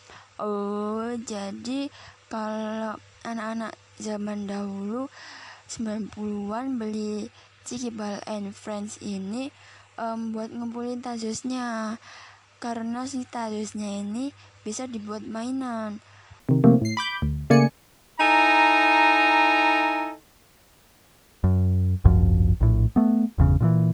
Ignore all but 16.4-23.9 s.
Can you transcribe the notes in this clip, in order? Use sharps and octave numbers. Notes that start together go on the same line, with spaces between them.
C3 D#3
C3 D#3 F3 A3 A#3 C4
A2 C7
B5 D6 G6
D2
C#3 A3 A#3 D5 G#5 C#7
D#4 E4 A4 G#5 A#5
F#2
G#1 C#2 F#2 F3
A#1 A2
A3 B3
G1 E2 C#3
A#2 D3 E3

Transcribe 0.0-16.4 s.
Oh, jadi kalau anak-anak zaman dahulu 90-an beli Cikibal and Friends ini em, buat ngumpulin tajosnya karena si tajosnya ini bisa dibuat mainan.